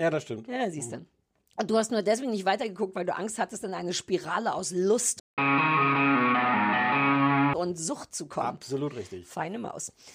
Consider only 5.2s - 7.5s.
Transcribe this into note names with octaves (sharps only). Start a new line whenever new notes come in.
C#3
D#3
C#3
C#3
B2
B2
G#2
B2
C#3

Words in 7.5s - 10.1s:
und Sucht zu kommen. Absolut richtig. Feine Maus.